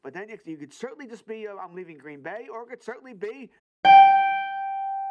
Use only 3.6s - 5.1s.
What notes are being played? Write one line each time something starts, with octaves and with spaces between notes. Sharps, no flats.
G5